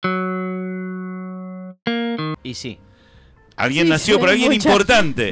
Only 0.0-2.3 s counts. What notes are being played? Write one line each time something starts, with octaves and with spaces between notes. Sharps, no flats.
F#3
A#3
D#3